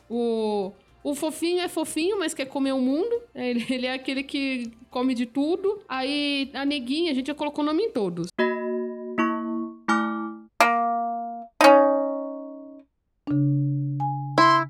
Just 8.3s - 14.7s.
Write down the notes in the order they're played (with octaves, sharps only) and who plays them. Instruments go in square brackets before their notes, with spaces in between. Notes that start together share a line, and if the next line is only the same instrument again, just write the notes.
[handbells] A#3 F#4 D#5 B5 A#6
A#3 E4 C#6
A3 E4 G#5 D6 F6
[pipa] A#3
C#4 D#4
[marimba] C#3 D4
G#5
[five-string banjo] E4 [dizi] C6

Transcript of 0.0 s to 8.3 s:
O o fofinho é fofinho, mas quer comer o mundo. Ele, ele, é aquele que come de tudo. Aí a neguinha, a gente já colocou nome em todos.